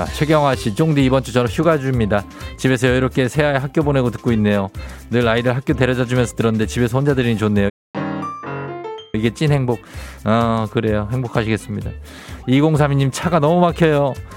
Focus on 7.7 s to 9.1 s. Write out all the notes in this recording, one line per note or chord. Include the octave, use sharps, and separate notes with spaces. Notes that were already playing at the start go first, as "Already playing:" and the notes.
G2 D#3 C#4
D6
F#1 C#3
F4
A4
G7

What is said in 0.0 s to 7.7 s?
최경화 씨, 쫑디 이번 주 저는 휴가 중입니다. 집에서 여유롭게 새아이 학교 보내고 듣고 있네요. 늘 아이들 학교 데려다 주면서 들었는데 집에서 혼자 들으니 좋네요.